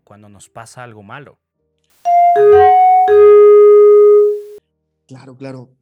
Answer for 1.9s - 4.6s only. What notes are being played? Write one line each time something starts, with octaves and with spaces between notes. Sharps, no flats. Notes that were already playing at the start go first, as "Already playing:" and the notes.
F5
G#4
F#5
G#4